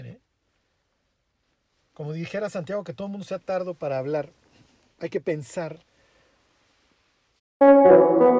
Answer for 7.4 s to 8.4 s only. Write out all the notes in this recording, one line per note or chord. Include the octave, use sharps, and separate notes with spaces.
C#4
F#3
E3
B3